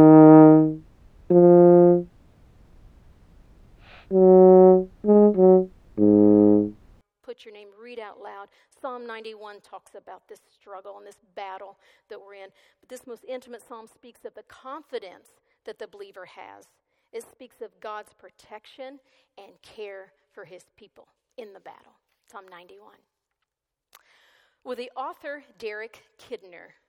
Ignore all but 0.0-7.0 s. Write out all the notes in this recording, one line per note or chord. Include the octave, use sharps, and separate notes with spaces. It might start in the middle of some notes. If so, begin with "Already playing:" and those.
Already playing: D#3
F3
F#3
G#3
F#3
G#2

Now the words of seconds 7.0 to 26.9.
Put your name, read out loud. Psalm 91 talks about this struggle and this battle that we're in. But this most intimate psalm speaks of the confidence that the believer has. It speaks of God's protection and care for his people in the battle. Psalm 91. Well, the author Derek Kidner